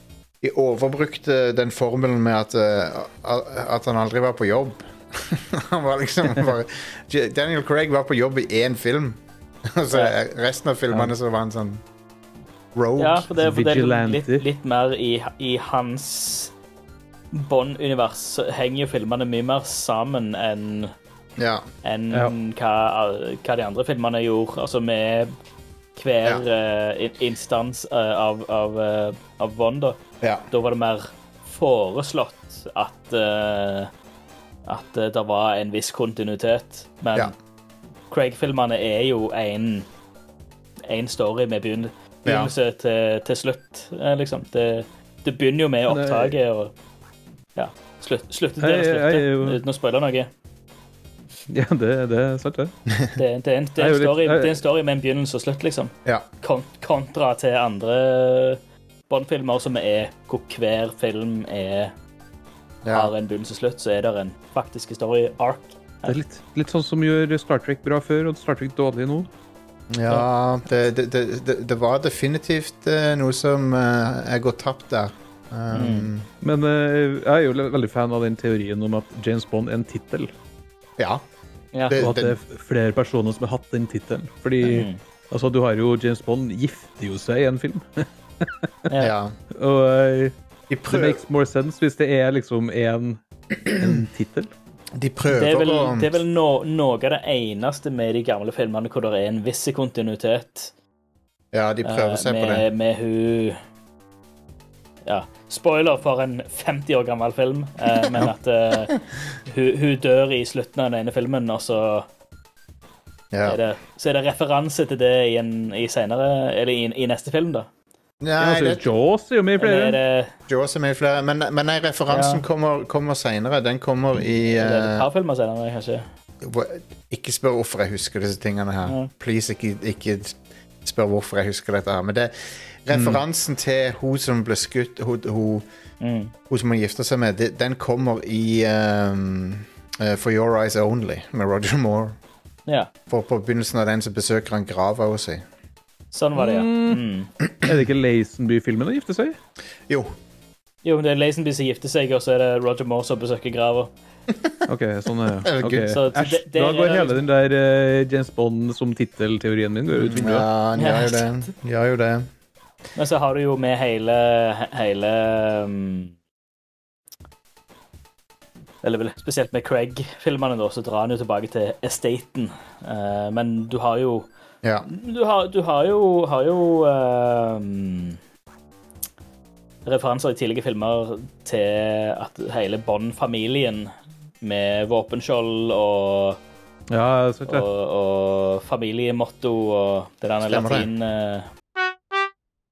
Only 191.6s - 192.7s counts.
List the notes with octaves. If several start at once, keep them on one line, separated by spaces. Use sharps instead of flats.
F#4
G4